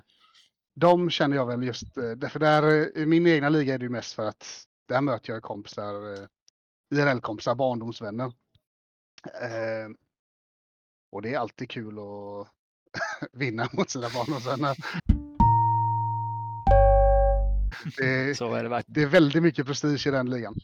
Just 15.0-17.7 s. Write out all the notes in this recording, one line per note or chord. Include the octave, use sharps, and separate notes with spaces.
D4
A2 A#5
G1 C#5 G5